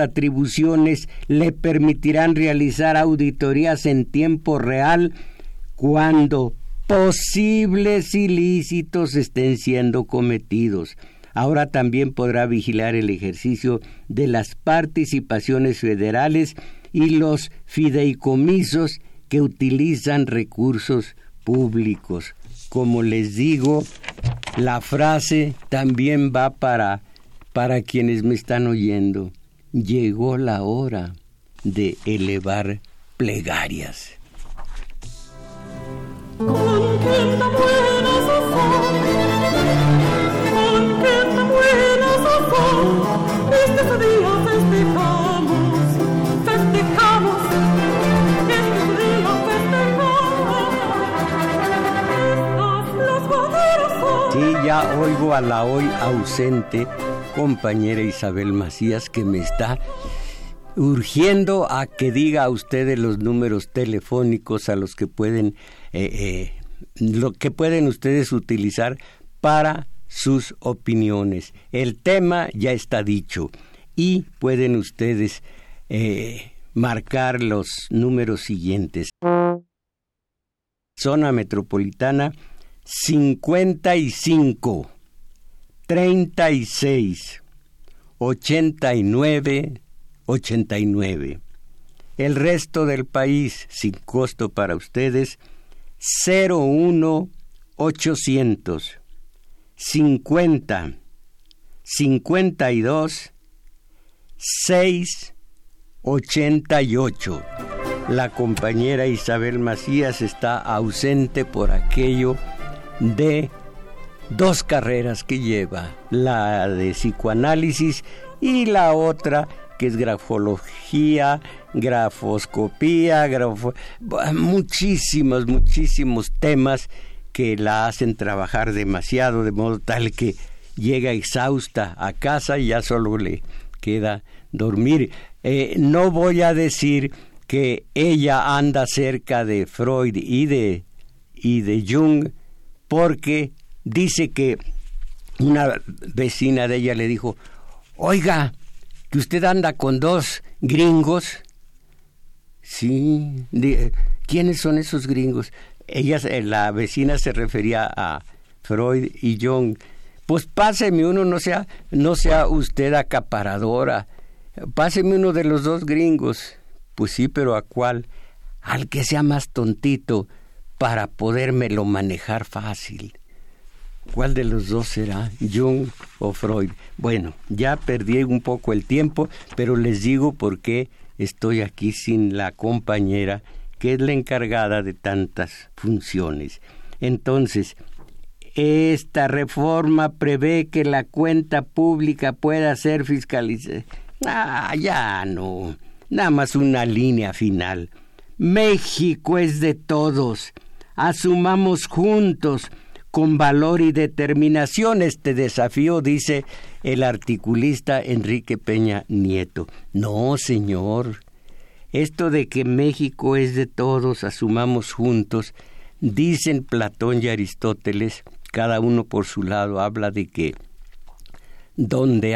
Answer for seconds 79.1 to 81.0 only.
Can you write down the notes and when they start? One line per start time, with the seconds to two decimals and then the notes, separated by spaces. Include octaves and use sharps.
79.23 F3